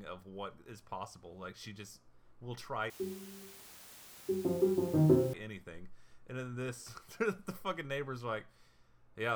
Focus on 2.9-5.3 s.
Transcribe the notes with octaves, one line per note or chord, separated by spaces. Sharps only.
G3
G3
F3
G3
F3
D#3
C3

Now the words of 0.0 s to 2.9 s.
of what is possible. Like she just will try